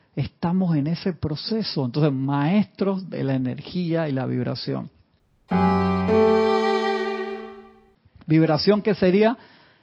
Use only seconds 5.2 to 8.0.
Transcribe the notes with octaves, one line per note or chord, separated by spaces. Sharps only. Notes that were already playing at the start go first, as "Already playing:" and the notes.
F#2 G4
A3 G4